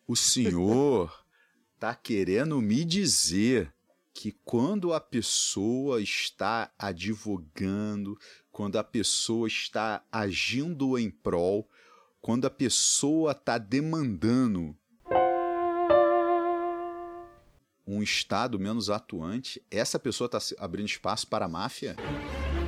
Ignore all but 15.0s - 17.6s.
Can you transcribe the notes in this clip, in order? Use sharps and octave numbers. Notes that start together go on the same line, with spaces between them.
F4 C5 F#5
D5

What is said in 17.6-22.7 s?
um Estado menos atuante, essa pessoa está abrindo espaço para a máfia?